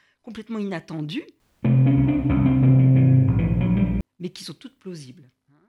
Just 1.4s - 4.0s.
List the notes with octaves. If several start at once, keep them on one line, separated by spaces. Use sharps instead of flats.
C3 A3
C#4
C2
D4
C2 C#4
C4
C3 A#3
F3
G#2 E3
A#1
E3
A#1 F#3
G3